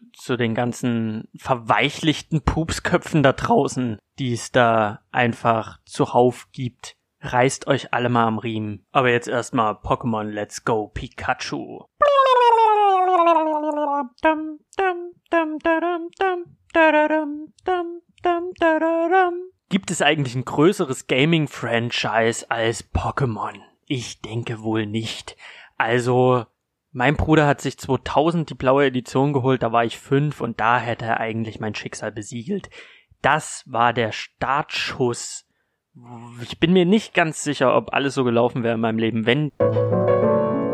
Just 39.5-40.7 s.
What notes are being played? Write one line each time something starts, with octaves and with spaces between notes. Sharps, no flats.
A2 B4 C#5
B4 C#5
F#3 C5 D5
B4 C#5
A3 C5 D5
C#4